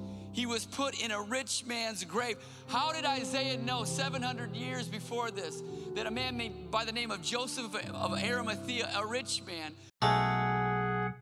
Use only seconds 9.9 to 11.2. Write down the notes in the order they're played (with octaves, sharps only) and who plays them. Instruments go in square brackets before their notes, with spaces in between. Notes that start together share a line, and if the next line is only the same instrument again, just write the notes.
[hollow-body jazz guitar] B1 [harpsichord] G#3 A3 [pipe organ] G#4 F#5